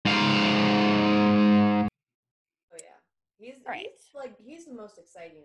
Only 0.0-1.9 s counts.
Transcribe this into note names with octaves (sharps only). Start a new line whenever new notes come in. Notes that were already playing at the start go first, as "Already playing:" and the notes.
G#2 F5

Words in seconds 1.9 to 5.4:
Oh yeah, he's Right. he's like he's the most exciting.